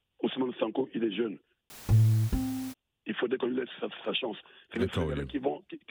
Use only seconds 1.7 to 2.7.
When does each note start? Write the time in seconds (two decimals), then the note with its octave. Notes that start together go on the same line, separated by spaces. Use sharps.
1.89 A2
2.32 C4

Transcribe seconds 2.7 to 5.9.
Il faudrait qu'on lui laisse sa, sa chance. C'est les, Sénégalais qui vont,